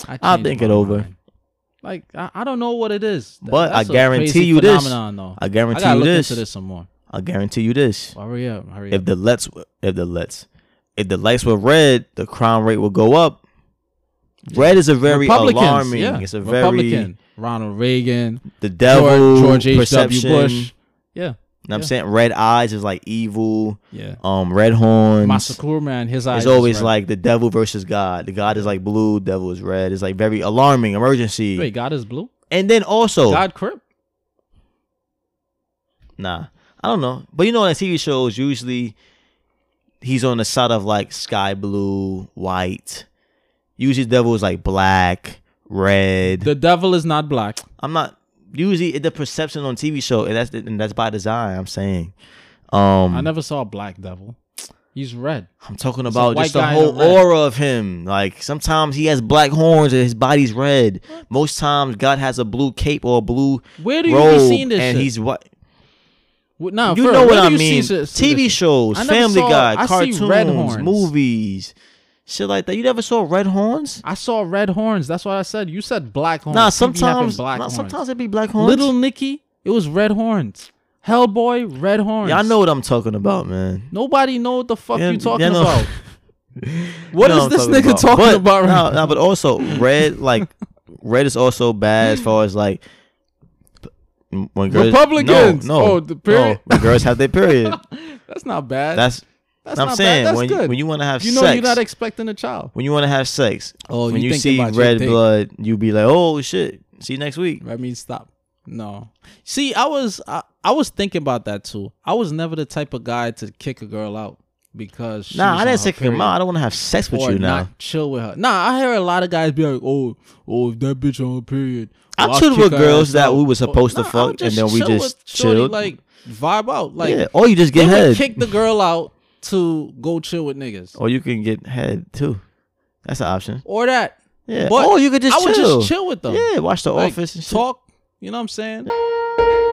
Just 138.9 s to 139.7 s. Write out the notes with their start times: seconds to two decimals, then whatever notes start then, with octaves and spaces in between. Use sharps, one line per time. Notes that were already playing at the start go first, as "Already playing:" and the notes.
Already playing: A#4
139.38 A#4